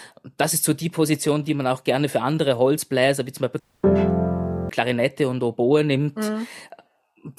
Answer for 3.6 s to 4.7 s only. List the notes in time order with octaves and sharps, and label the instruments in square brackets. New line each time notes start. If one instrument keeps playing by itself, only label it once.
[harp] F1 F2 F3 A3 C4 [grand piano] G3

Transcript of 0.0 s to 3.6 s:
das ist so die Position, die man auch gerne für andere Holzbläser, wie zum Beispiel